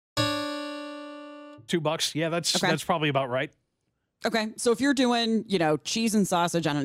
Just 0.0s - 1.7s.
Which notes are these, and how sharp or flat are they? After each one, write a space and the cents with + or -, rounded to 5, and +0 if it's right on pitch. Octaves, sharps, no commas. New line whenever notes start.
D4 +0 C#5 -5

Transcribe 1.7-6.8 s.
two bucks. Yeah, that's Okay. that's probably about right. Okay. So if you're doing, you know, cheese and sausage on an